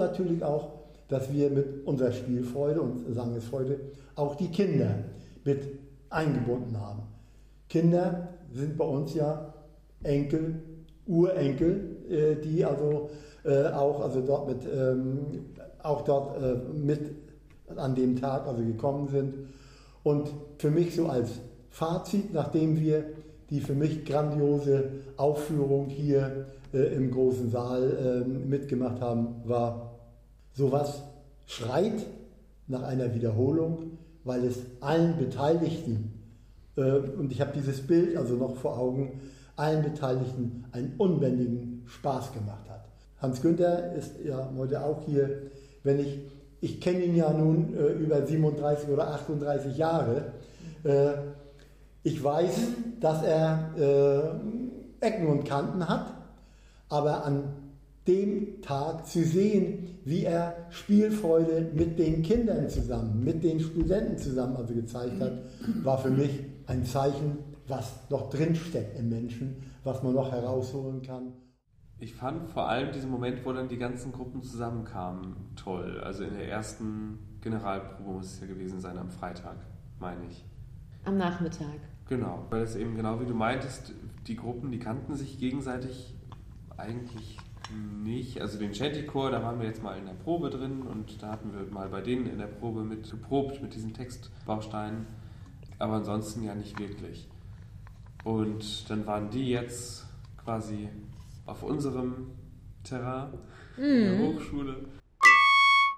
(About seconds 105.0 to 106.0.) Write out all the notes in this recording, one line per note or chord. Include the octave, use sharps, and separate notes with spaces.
C#6 D6 B6 E7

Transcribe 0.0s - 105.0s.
natürlich auch, dass wir mit unserer Spielfreude und Sangesfreude auch die Kinder mit eingebunden haben. Kinder sind bei uns ja Enkel, Urenkel, äh, die also äh, auch also dort mit ähm, auch dort äh, mit an dem Tag also gekommen sind und für mich so als Fazit, nachdem wir die für mich grandiose Aufführung hier äh, im großen Saal äh, mitgemacht haben, war sowas schreit nach einer Wiederholung, weil es allen Beteiligten, äh, und ich habe dieses Bild also noch vor Augen, allen Beteiligten einen unbändigen Spaß gemacht hat. Hans Günther ist ja heute auch hier. Wenn ich, ich kenne ihn ja nun äh, über 37 oder 38 Jahre. Ich weiß, dass er äh, Ecken und Kanten hat, aber an dem Tag zu sehen, wie er Spielfreude mit den Kindern zusammen, mit den Studenten zusammen also gezeigt hat, war für mich ein Zeichen, was noch drinsteckt im Menschen, was man noch herausholen kann. Ich fand vor allem diesen Moment, wo dann die ganzen Gruppen zusammenkamen, toll. Also in der ersten Generalprobe muss es ja gewesen sein, am Freitag, meine ich. Am Nachmittag. Genau, weil es eben genau wie du meintest, die Gruppen, die kannten sich gegenseitig eigentlich nicht. Also den Chanty-Chor, da waren wir jetzt mal in der Probe drin und da hatten wir mal bei denen in der Probe mit geprobt mit diesen Textbausteinen, aber ansonsten ja nicht wirklich. Und dann waren die jetzt quasi auf unserem Terrain mhm. in der mhm. Hochschule.